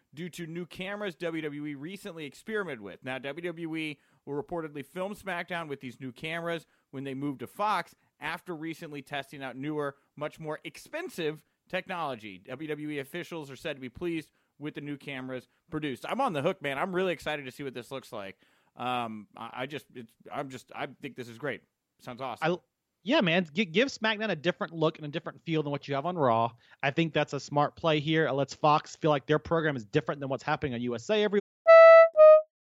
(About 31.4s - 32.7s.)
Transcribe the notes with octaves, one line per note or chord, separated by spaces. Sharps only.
E5
D#5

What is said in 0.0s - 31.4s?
due to new cameras WWE recently experimented with. Now, WWE will reportedly film SmackDown with these new cameras when they move to Fox after recently testing out newer, much more expensive technology. WWE officials are said to be pleased with the new cameras produced. I'm on the hook, man. I'm really excited to see what this looks like. Um, I, I just, I'm just, I think this is great. Sounds awesome. I yeah, man, give SmackDown a different look and a different feel than what you have on Raw. I think that's a smart play here. It lets Fox feel like their program is different than what's happening on USA every